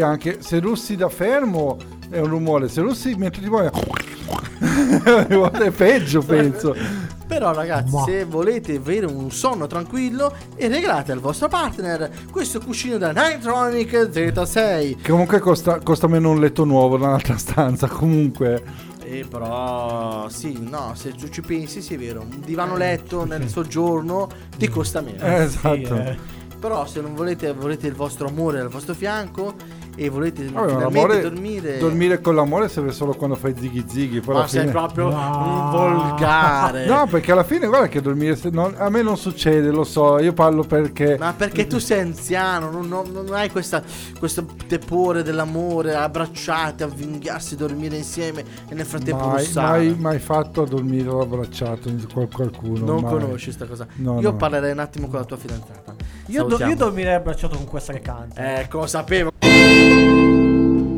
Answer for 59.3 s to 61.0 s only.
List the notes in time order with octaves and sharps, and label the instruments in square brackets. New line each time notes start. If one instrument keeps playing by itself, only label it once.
[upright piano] C2 C3 E3 A3 [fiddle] C5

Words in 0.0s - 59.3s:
anche se russi da fermo è un rumore, se russi mentre ti muovi è peggio, penso. Però ragazzi, Ma- se volete avere un sonno tranquillo e regalate al vostro partner questo cuscino da Nightronic Z6. Che comunque costa, costa meno un letto nuovo da un'altra stanza, comunque. E però sì, no, se tu ci pensi sì è vero, un divano letto nel soggiorno ti costa meno. Eh, Sì, esatto. eh. Però se non volete, volete il vostro amore al vostro fianco e volete Vabbè, l'amore- dormire Dormire con l'amore serve solo quando fai zighi zighi. Ma sei fine... proprio No. un volgare. No, perché alla fine guarda che dormire non- a me non succede, lo so, io parlo perché Ma perché tu sei anziano, non, non- non hai questa, questo tepore dell'amore, abbracciati, avvinghiarsi, dormire insieme e nel frattempo mai, russare. mai, mai fatto a dormire abbracciato in qual- qualcuno. non mai. conosci questa cosa. No, Io no. parlerei un attimo con la tua fidanzata. Io, do- io dormirei abbracciato con questa che canta. Ecco, sapevo